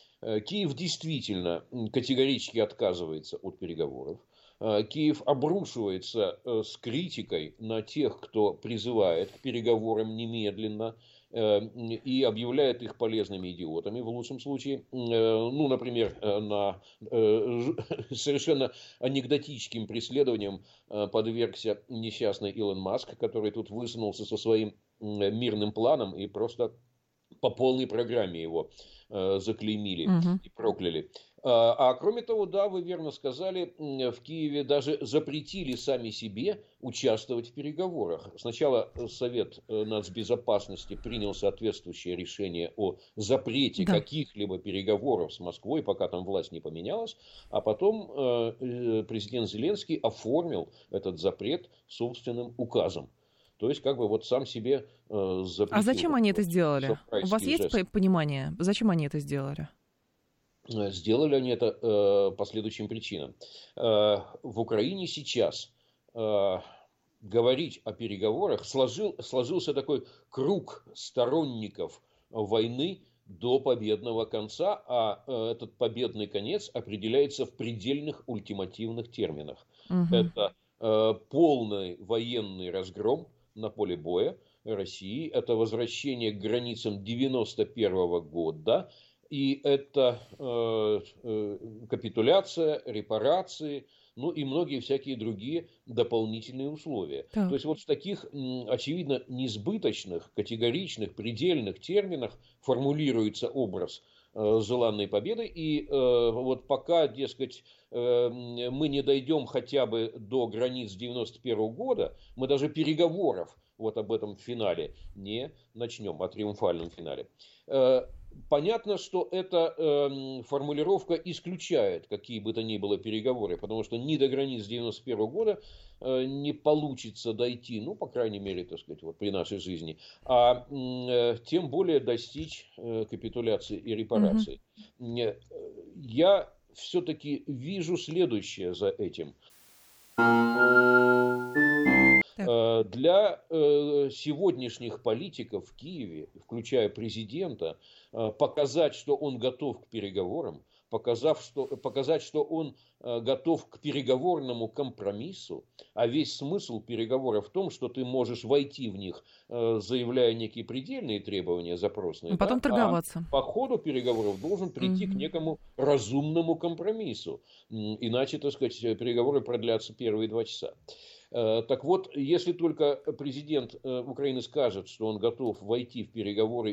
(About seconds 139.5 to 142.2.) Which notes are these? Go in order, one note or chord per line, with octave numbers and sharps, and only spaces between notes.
A#2 F6
B2
D3 A6
C2 C7